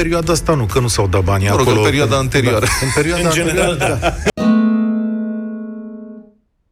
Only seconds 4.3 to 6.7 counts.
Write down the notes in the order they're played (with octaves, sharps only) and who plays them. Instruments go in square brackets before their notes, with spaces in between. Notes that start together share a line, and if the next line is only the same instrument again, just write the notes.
[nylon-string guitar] G#3 A3 B3 D#5